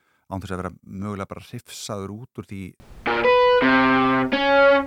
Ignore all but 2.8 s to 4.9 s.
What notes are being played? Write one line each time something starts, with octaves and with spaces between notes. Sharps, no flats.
A#2
B4
C3
C#4